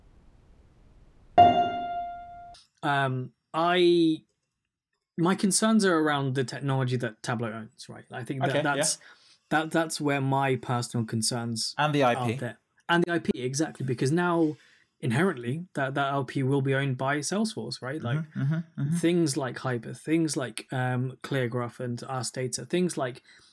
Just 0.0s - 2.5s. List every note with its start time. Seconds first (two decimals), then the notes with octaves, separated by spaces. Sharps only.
1.38 F5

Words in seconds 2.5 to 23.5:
um, I my concerns are around the technology that Tableau owns. Right, I think that okay, that's yeah. that that's where my personal concerns and the IP there and the IP exactly because now inherently that that IP will be owned by Salesforce, right? Like mm-hmm, mm-hmm, mm-hmm. things like Hyper, things like um, ClearGraph and Ask Data, things like